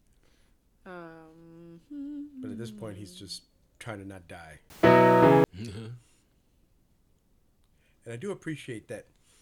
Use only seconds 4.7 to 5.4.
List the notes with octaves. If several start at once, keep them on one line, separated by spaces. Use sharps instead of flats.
B2 F#3 B3 E4
C#3 E3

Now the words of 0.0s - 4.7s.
Um, But at this point, he's just trying to not die.